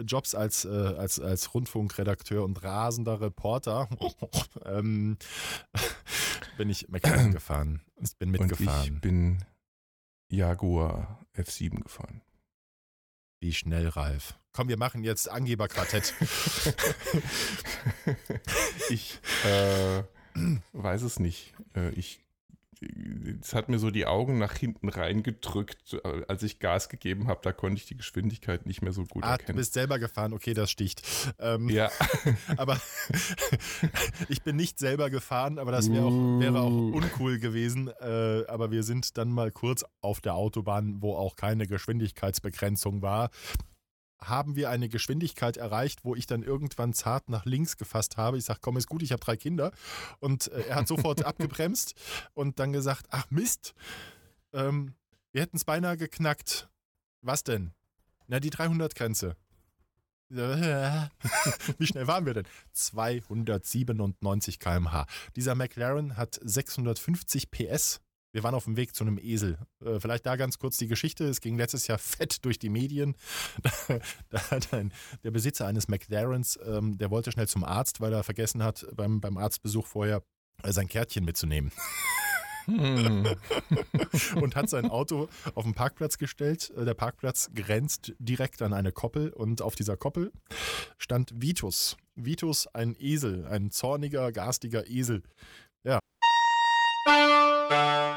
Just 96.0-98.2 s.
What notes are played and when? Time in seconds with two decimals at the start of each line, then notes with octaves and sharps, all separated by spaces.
96.22 A#5
97.07 D4
97.69 D3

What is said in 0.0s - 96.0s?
Jobs als, äh, als, als Rundfunkredakteur und rasender Reporter ähm, bin ich McLaren gefahren. Ich bin mitgefahren. Und ich bin Jaguar F7 gefahren. Wie schnell, Ralf. Komm, wir machen jetzt Angeberquartett. ich äh, weiß es nicht. Äh, ich es hat mir so die Augen nach hinten reingedrückt, als ich Gas gegeben habe. Da konnte ich die Geschwindigkeit nicht mehr so gut ah, erkennen. Du bist selber gefahren, okay, das sticht. Ähm, ja. aber ich bin nicht selber gefahren, aber das wär auch, wäre auch uh. uncool gewesen. Äh, aber wir sind dann mal kurz auf der Autobahn, wo auch keine Geschwindigkeitsbegrenzung war haben wir eine Geschwindigkeit erreicht, wo ich dann irgendwann zart nach links gefasst habe. Ich sage, komm, ist gut, ich habe drei Kinder. Und äh, er hat sofort abgebremst und dann gesagt, ach Mist, ähm, wir hätten es beinahe geknackt. Was denn? Na, die 300-Grenze. Wie schnell waren wir denn? 297 km/h. Dieser McLaren hat 650 PS wir waren auf dem Weg zu einem Esel. Äh, vielleicht da ganz kurz die Geschichte. Es ging letztes Jahr fett durch die Medien. Da, hat ein, der Besitzer eines McLarens, ähm, der wollte schnell zum Arzt, weil er vergessen hat, beim, beim Arztbesuch vorher äh, sein Kärtchen mitzunehmen. Hm. und hat sein Auto auf den Parkplatz gestellt. Äh, der Parkplatz grenzt direkt an eine Koppel und auf dieser Koppel stand Vitus. Vitus, ein Esel, ein zorniger, garstiger Esel, ja,